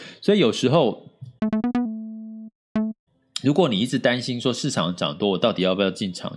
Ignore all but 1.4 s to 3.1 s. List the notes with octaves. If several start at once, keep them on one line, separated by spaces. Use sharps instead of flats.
A3
A3
B3
B3
A3
A3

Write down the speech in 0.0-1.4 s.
所以有时候。